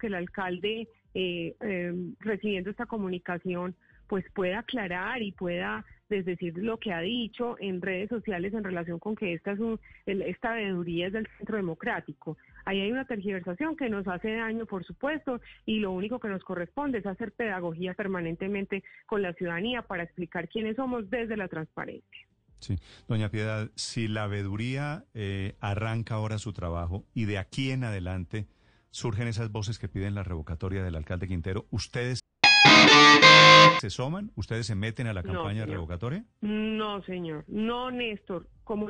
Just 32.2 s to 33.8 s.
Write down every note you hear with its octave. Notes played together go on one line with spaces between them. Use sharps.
G#5
D2 D#4
D4 A4
D#3 C5